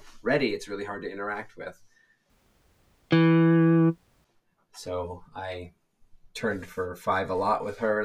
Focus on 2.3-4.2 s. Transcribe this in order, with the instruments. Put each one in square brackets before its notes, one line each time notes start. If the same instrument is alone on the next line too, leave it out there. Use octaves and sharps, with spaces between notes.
[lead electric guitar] E3